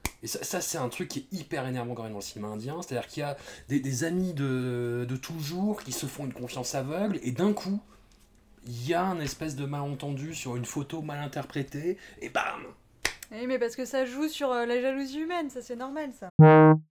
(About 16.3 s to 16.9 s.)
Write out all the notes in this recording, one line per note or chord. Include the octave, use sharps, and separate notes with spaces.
D#3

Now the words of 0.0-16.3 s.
Et ça, ça, c'est un truc qui est hyper énervant quand même dans le cinéma indien, c'est-à-dire qu'il y a des, des amis de, de toujours qui se font une confiance aveugle, et d'un coup, il y a un espèce de malentendu sur une photo mal interprétée, et bam Oui, mais parce que ça joue sur euh, la jalousie humaine, ça c'est normal ça.